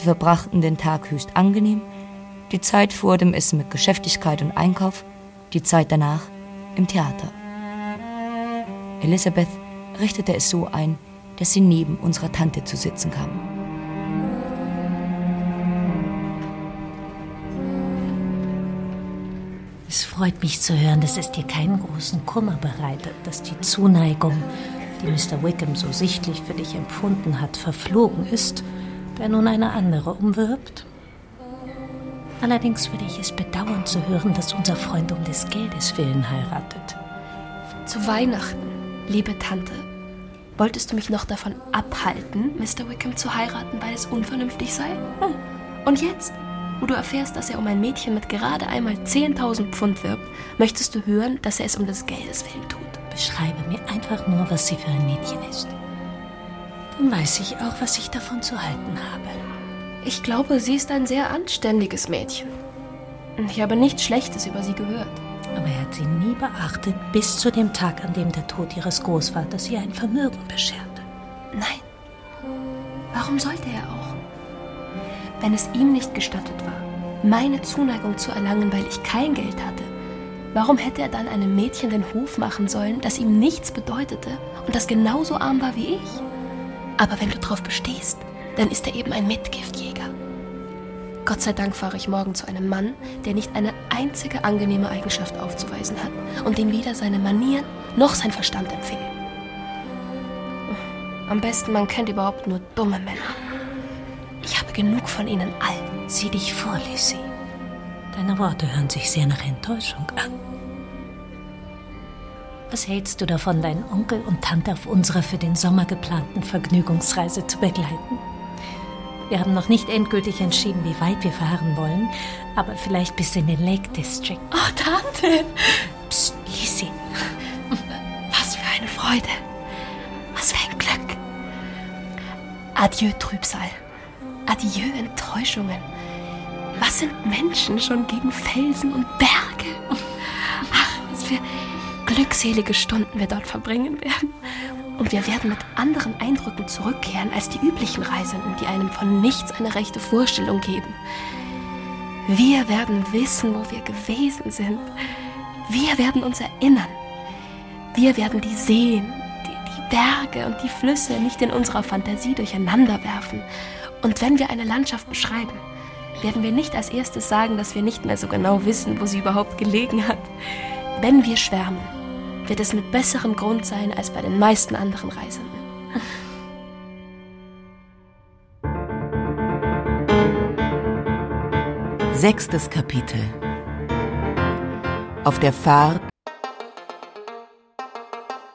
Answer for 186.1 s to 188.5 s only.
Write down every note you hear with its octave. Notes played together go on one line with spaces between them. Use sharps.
D#4
C4
A#3
F3
F3
F3
G#3
A#3
C4
A#3
A#3
C4